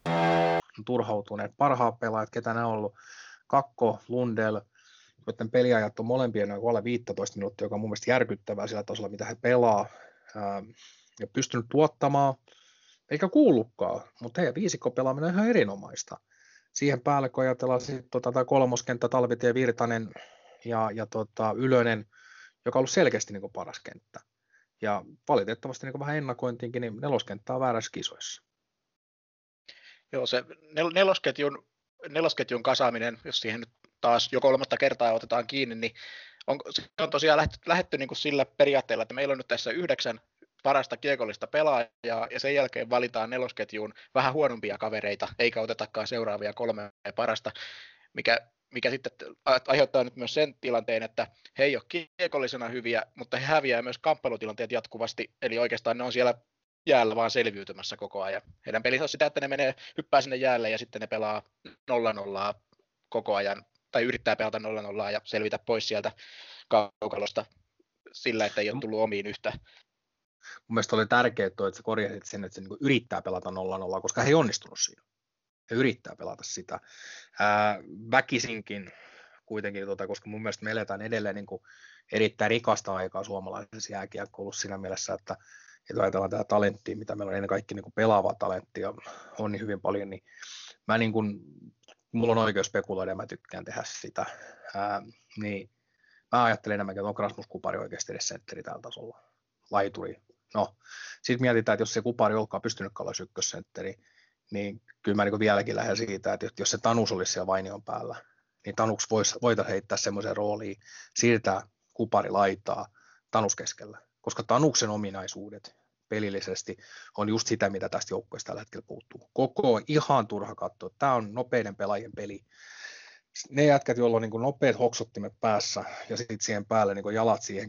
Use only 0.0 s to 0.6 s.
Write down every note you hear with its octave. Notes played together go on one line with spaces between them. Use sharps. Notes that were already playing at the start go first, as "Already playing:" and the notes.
E2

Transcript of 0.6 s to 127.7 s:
on turhautuneet. Parhaat pelaajat, ketä ne on ollut, Kakko, Lundell, joiden peliajat on molempien noin alle 15 minuuttia, joka on mun mielestä järkyttävää sillä tasolla, mitä he pelaa, ää, ja pystynyt tuottamaan, eikä kuullutkaan, mutta heidän viisikko pelaaminen on ihan erinomaista. Siihen päälle, kun ajatellaan sitten tota, tämä kolmoskenttä, Talvitie, Virtanen ja, ja tota, Ylönen, joka on ollut selkeästi niin kuin paras kenttä. Ja valitettavasti niin kuin vähän ennakointiinkin, niin neloskenttä on väärässä kisoissa. Joo, se nel- nelosketjun, nelosketjun kasaaminen, jos siihen nyt taas jo kolmatta kertaa otetaan kiinni, niin on, on tosiaan lähetty, lähetty niin kuin sillä periaatteella, että meillä on nyt tässä yhdeksän parasta kiekollista pelaajaa, ja sen jälkeen valitaan nelosketjuun vähän huonompia kavereita, eikä otetakaan seuraavia kolme parasta, mikä mikä sitten aiheuttaa nyt myös sen tilanteen, että he ei ole kiekollisena hyviä, mutta he häviää myös kamppailutilanteet jatkuvasti, eli oikeastaan ne on siellä jäällä vaan selviytymässä koko ajan. Heidän pelissä on sitä, että ne menee, hyppää sinne jäälle ja sitten ne pelaa 0-0 koko ajan, tai yrittää pelata 0-0 ja selvitä pois sieltä kaukalosta sillä, että ei ole tullut omiin yhtä. Mun mielestä oli tärkeää, että sä korjasit sen, että se niin yrittää pelata 0-0, koska he ei onnistunut siinä ja yrittää pelata sitä. Ää, väkisinkin kuitenkin, tota, koska mun mielestä me eletään edelleen niin kuin erittäin rikasta aikaa suomalaisessa jääkiekkoulussa siinä mielessä, että, että ajatellaan tätä talenttia, mitä meillä on ennen kaikkea niin kuin pelaavaa talenttia on niin hyvin paljon, niin mä niin kuin, mulla on oikeus spekuloida ja mä tykkään tehdä sitä. Ää, niin mä ajattelen enemmänkin, että on Rasmus Kupari oikeasti edes sentteri tällä tasolla. Laituri. No, sitten mietitään, että jos se Kupari olkaa pystynyt olla ykkössentteri, kyllä mä niin vieläkin lähden siitä, että jos se Tanus olisi siellä Vainion päällä, niin Tanuks voisi, voitaisiin heittää semmoisen rooliin, siirtää kupari laitaa Tanus keskellä, koska Tanuksen ominaisuudet pelillisesti on just sitä, mitä tästä joukkueesta tällä hetkellä puuttuu. Koko ihan turha katsoa. Tämä on nopeiden pelaajien peli. Ne jätkät, joilla on niin nopeat hoksottimet päässä ja sitten siihen päälle niin jalat siihen